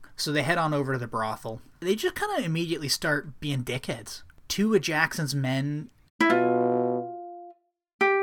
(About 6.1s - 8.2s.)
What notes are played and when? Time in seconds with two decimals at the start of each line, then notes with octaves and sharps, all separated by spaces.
6.20 E4
6.30 B2 F4
8.01 G4